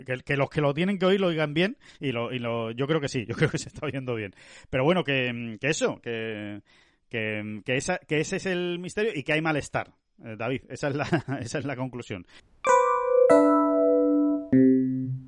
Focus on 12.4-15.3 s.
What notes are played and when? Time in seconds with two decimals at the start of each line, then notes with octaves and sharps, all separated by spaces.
12.65 B4 C5 D6
13.30 D4 B4 E5
14.53 C3